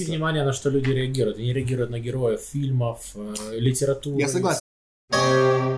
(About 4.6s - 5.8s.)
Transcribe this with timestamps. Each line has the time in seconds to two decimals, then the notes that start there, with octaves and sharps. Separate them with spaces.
5.13 C3 G4 C#5 D#5 G#5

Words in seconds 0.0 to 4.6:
риска. внимание, на что люди реагируют. Они реагируют на героев фильмов, э, литературы, Я согласен.